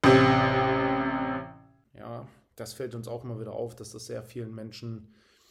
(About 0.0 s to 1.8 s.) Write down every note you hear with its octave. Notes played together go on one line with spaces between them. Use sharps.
A1 C3